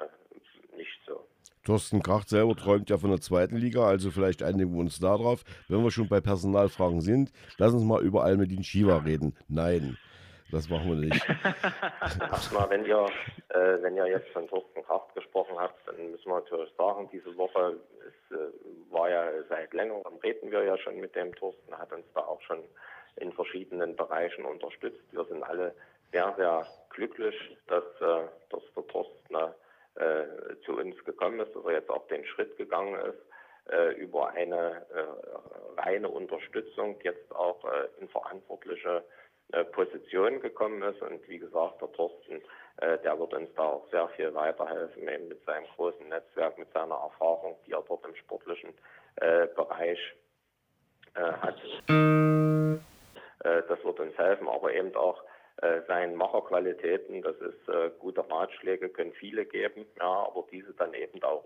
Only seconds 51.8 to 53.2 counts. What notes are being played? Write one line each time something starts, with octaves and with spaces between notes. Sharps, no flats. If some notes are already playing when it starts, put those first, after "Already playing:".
D#3